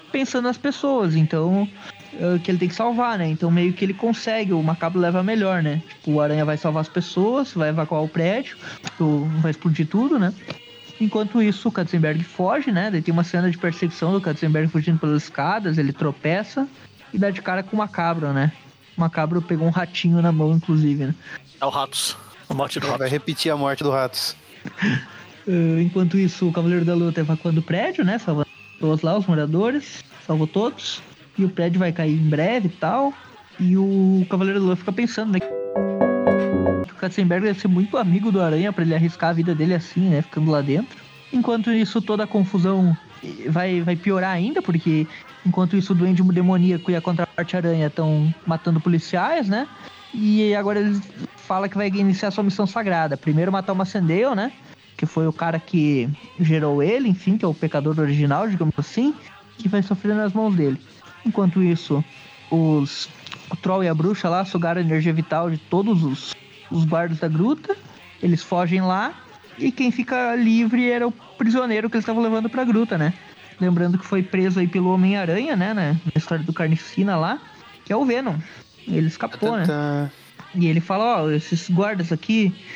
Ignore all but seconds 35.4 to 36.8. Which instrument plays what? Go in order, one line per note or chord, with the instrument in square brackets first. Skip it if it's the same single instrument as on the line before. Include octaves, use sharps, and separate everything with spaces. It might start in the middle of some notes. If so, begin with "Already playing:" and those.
Already playing: [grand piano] G4 [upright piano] E5
[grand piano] B4
[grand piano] G3 [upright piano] C#5
[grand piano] B3 [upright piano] C#5
[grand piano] G3 [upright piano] C#5
[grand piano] F#2
[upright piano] C#5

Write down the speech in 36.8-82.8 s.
Que o Katzenberg deve ser muito amigo do Aranha pra ele arriscar a vida dele assim, né? Ficando lá dentro. Enquanto isso, toda a confusão vai, vai piorar ainda, porque enquanto isso, o Duende Demoníaco e a Contraparte Aranha estão matando policiais, né? E agora ele fala que vai iniciar sua missão sagrada. Primeiro matar o Macendale, né? que foi o cara que gerou ele, enfim, que é o pecador original, digamos assim, que vai sofrer nas mãos dele. Enquanto isso, os o Troll e a bruxa lá sugaram a energia vital de todos os, os guardas da gruta. Eles fogem lá e quem fica livre era o prisioneiro que eles estavam levando pra gruta, né? Lembrando que foi preso aí pelo Homem-Aranha, né, né? Na história do Carnificina lá, que é o Venom. Ele escapou, né? E ele fala, ó, esses guardas aqui